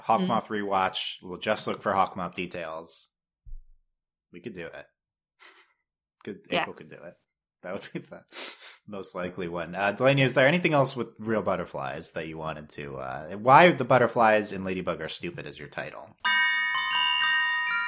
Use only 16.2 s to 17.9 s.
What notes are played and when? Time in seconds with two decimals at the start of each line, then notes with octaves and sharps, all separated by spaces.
16.25 B5 D#6 G6 A6 A#6 C#7
16.75 C6 D#6
16.91 B5 G6 F7
17.21 D#6 G6 A#6
17.67 F6 A6 D7